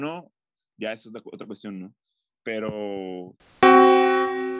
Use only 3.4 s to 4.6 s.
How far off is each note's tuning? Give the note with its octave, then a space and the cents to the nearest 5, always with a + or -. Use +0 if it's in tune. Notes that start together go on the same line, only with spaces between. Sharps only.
C4 +0 F#4 +20